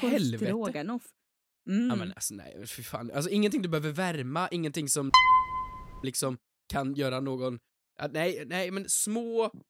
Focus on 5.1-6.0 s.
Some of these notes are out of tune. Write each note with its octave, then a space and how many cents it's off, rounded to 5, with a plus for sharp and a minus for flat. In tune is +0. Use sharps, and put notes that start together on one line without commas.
C6 -40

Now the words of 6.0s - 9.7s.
liksom kan göra någon Ja, nej, nej, men små,